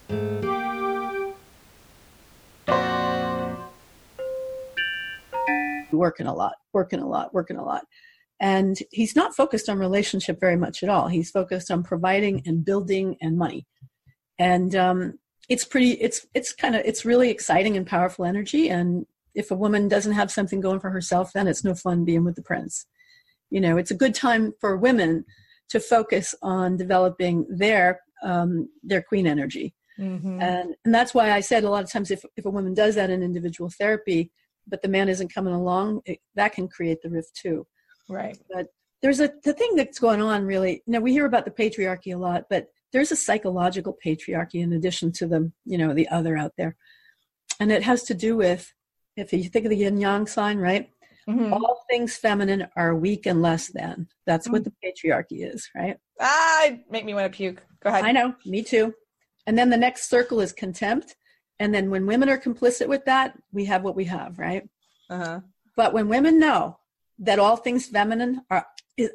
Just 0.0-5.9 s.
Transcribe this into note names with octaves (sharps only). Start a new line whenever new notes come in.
G#2 A3
A#3 G4 G5 D6
F2 A#2 F#4 C5 D5
C5
G6 A6 D7 F7 F#7
C5 A#5
D4 F#5 A6 B6 D7 D#7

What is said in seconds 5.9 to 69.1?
working a lot working a lot working a lot And he's not focused on relationship very much at all. He's focused on providing and building and money. And um, it's pretty, it's, it's kind of, it's really exciting and powerful energy. And if a woman doesn't have something going for herself, then it's no fun being with the prince. You know, it's a good time for women to focus on developing their um, their queen energy. Mm-hmm. And, and that's why I said a lot of times if, if a woman does that in individual therapy, but the man isn't coming along, it, that can create the rift too. Right. But there's a the thing that's going on really. You know, we hear about the patriarchy a lot, but there's a psychological patriarchy in addition to the you know the other out there, and it has to do with if you think of the yin yang sign, right? Mm-hmm. All things feminine are weak and less than. That's mm-hmm. what the patriarchy is, right? Ah, make me want to puke. Go ahead. I know, me too. And then the next circle is contempt. And then when women are complicit with that, we have what we have, right? Uh-huh. But when women know that all things feminine are is